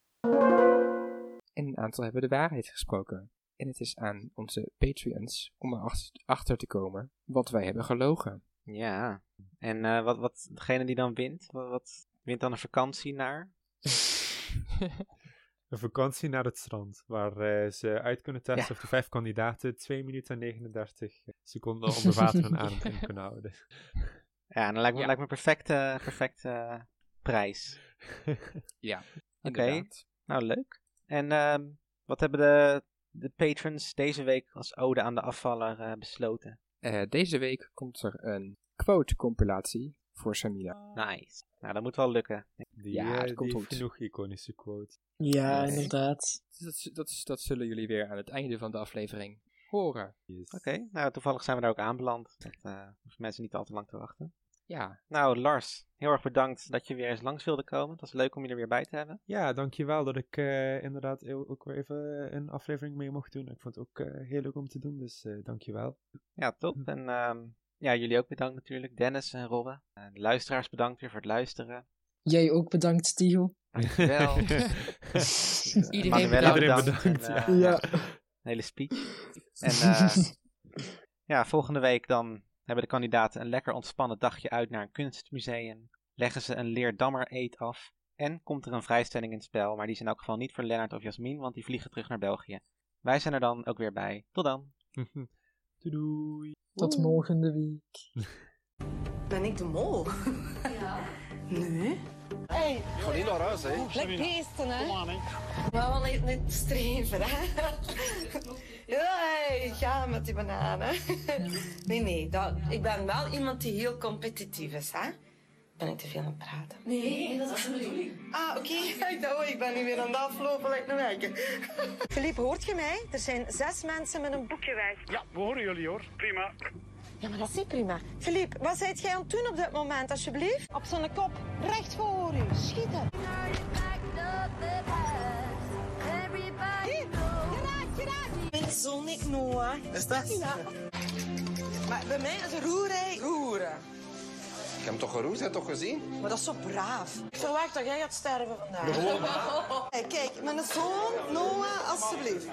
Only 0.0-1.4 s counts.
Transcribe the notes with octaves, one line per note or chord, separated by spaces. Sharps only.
A#3
C#4
C5
F4
B4